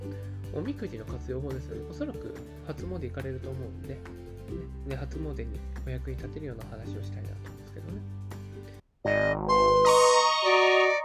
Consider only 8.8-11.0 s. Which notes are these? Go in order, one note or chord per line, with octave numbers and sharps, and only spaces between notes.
G#1 D5 D#5
B4 C6
D#5 A#5 C#6
F#4 D5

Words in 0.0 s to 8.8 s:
おみくじの活用法ですよねおそらく初詣行かれると思うんで、で初詣にお役に立てるような話をしたいなと思うんですけどね。